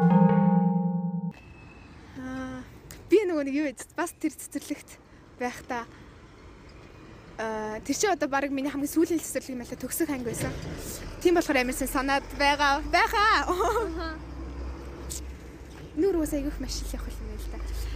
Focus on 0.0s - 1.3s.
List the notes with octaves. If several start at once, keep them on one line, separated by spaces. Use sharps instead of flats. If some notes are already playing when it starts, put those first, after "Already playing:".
Already playing: E3 F3
G3
F3